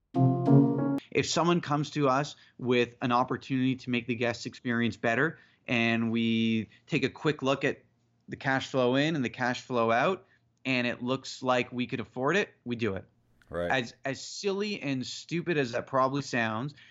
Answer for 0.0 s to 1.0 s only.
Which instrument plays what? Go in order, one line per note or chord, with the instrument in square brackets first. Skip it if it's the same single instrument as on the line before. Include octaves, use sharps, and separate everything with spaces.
[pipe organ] C3 [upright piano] F3
[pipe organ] C#3 [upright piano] A#3
[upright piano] C#4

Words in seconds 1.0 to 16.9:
If someone comes to us with an opportunity to make the guest experience better, and we take a quick look at the cash flow in and the cash flow out, and it looks like we could afford it, we do it. Right. As as silly and stupid as that probably sounds,